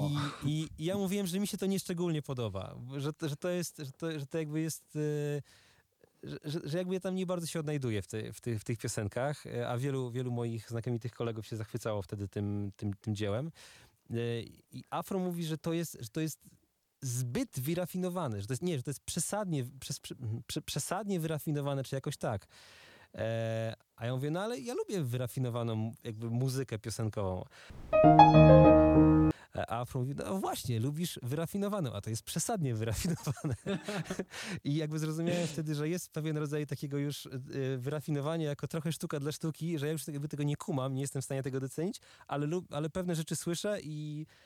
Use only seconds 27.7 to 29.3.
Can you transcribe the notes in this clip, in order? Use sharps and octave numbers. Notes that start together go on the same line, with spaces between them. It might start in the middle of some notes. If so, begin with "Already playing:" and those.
D#5
D#3 F5
G#5
D#2 D#5
C5
D#3 D#5
D#3